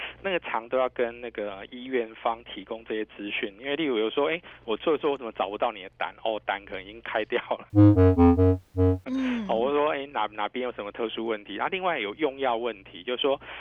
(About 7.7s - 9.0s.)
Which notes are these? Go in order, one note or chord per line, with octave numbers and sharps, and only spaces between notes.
G#2
F#2
F2
F#2
F#2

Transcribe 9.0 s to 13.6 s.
嗯，哦，我说，哎，哪哪边有什么特殊问题？啊，另外有用药问题，就是说